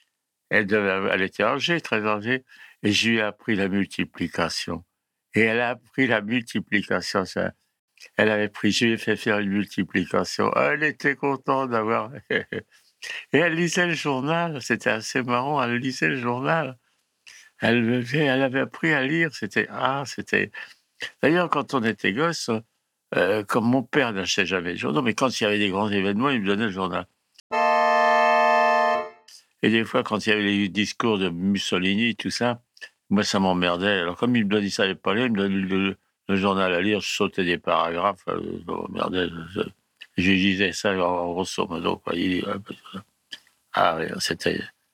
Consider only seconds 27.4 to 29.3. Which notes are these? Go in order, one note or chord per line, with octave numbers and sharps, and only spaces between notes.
A#3 A4 D#5 A5 C6 E6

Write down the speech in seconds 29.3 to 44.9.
Et des fois, quand il y avait les discours de Mussolini, tout ça, moi, ça m'emmerdait. Alors, comme il me disait, savait pas lire, il me donnait le, journal à lire, je sautais des paragraphes, euh. Je, je, disais ça grosso modo, quoi. Il, ah, c'était,